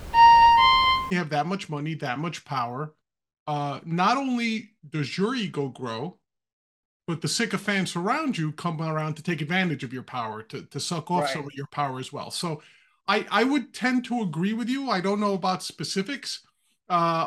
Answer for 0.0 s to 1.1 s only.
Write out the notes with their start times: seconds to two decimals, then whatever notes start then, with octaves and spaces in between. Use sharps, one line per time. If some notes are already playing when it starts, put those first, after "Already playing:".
0.15 A#5
0.59 C6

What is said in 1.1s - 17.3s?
you have that much money, that much power, uh, not only does your ego grow, but the sycophants around you come around to take advantage of your power, to to suck off right. some of your power as well. So, I I would tend to agree with you. I don't know about specifics, uh,